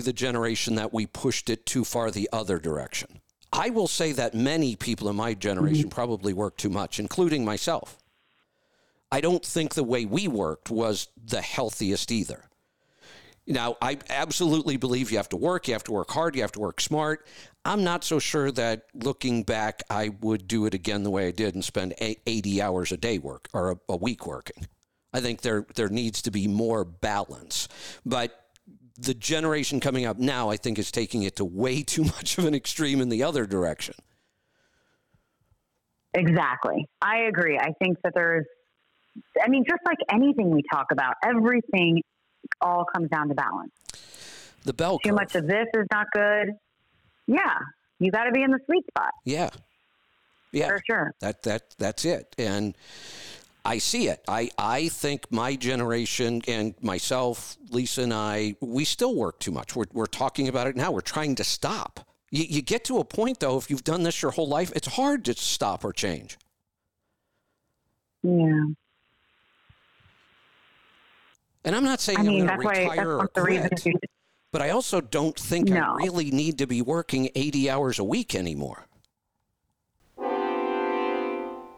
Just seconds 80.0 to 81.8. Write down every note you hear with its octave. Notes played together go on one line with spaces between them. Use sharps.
B3 C4 D4 F4 G4